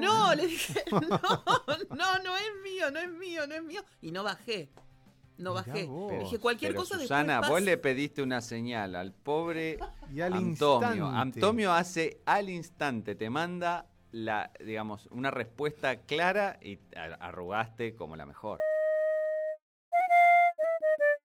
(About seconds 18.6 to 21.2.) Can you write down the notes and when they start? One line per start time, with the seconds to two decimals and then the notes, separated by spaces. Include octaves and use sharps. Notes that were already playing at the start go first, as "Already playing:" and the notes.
Already playing: D#5
19.93 F5
20.00 F#5
20.09 F5
20.59 D#5
20.64 E5
20.82 D#5
20.99 D5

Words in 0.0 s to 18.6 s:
No, le dije, no, no, no es mío, no es mío, no es mío. Y no bajé. No bajé. vos. Dije, cualquier Pero cosa Susana, después vos le pediste una señal al pobre Y al Antonio. instante. Antonio hace al instante, te manda la, digamos, una respuesta clara y arrugaste como la mejor.